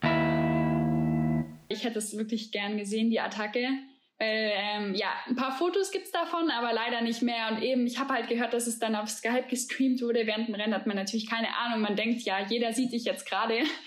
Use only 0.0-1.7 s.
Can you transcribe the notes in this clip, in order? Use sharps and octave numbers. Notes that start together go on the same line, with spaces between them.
D#2 E4